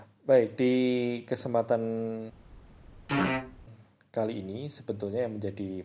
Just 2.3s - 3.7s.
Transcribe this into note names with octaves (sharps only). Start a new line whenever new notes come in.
C#3
F#2
C3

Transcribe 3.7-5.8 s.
kali ini sebetulnya yang menjadi